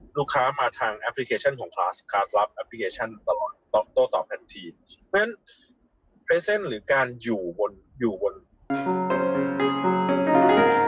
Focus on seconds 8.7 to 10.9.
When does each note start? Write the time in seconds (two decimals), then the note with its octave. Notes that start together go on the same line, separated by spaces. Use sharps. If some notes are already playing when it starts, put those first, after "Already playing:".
Already playing: C#3 F5
8.86 F#3
9.10 C#4 C5
9.35 C#3
9.60 C#3 G#4
9.84 F#3
10.09 C#4
10.27 D#4
10.33 C#3 F4
10.42 F#4
10.49 G#4
10.57 G#2 A#4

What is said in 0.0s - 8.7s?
ลูกค้ามาทางแอปพลิเคชันของ Class Class รับแอปพลิเคชันตลอดตอบโต้ตอบทันที เพราะฉะนั้น presence หรือการอยู่บนอยู่บน